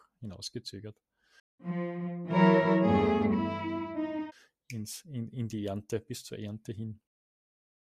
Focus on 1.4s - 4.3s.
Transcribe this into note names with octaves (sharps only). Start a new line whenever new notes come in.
F3
E3 F#3 E4 A#4 C#5
E2 G2 A3 G#4
E4
D#4